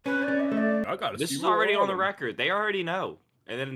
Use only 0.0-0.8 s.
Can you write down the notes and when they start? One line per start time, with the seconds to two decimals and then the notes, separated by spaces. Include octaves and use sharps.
0.05 C#4 B4
0.23 D5
0.28 C#4
0.40 E5
0.52 A3
0.57 D5